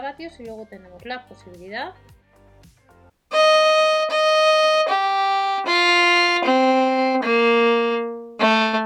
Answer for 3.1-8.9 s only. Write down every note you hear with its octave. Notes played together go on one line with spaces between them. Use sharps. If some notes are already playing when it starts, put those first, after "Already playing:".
D#5
D#5
G4
F4
C4
A#3
A3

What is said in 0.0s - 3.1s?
vatios y luego tenemos la posibilidad